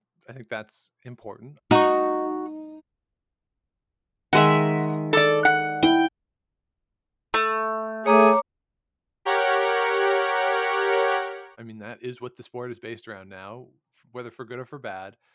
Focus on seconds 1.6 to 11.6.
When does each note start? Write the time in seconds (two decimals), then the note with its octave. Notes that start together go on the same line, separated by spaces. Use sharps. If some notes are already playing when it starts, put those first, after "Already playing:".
1.71 D#4 F#4 C#6
4.33 D#3 G#3 E5 F#5
5.13 A4 D5
5.45 F#5
5.83 E4 G5
7.34 A3
8.06 A3 G#4 C#5 A#5 D6
9.25 G4 A#4 C#5 F#5